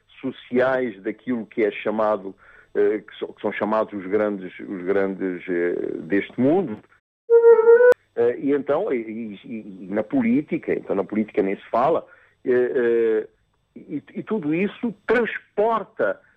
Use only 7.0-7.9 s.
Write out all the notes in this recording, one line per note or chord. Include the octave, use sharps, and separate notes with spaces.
A#4
A#4
A4
A#4
B4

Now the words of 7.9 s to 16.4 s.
eh, e então, e, e, na política, então na política nem se fala, e, e tudo isso transporta,